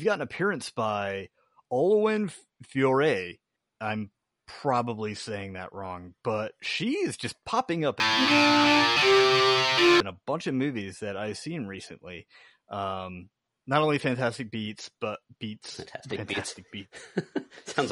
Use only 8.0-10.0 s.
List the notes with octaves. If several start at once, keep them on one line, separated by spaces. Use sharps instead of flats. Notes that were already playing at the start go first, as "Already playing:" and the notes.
Already playing: A2
C4
A#2 D4
A#2
D3
C3 G4
D3 F4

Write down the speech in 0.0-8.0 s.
got an appearance by Olwen Fiore. I'm probably saying that wrong, but she is just popping up